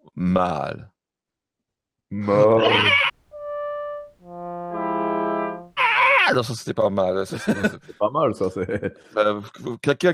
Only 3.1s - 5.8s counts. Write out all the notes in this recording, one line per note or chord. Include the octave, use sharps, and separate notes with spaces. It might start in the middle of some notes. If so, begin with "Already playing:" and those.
D5
F3
G#3 E4 G4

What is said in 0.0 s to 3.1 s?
mâle. Bah,